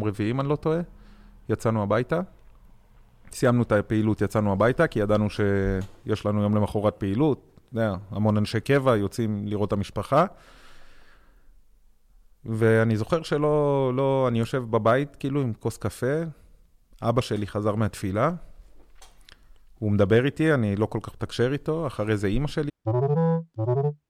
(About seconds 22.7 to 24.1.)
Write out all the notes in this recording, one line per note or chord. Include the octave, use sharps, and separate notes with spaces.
A2
B2
C#3
D3
E3
A2
B2
C#3
D3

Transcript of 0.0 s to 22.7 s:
רביעי, אם אני לא טועה, יצאנו הביתה. סיימנו את הפעילות, יצאנו הביתה, כי ידענו שיש לנו יום למחרת פעילות. יודע, המון אנשי קבע יוצאים לראות את המשפחה. ואני זוכר שלא, לא, אני יושב בבית, כאילו, עם כוס קפה, אבא שלי חזר מהתפילה, הוא מדבר איתי, אני לא כל כך מתקשר איתו, אחרי זה אימא שלי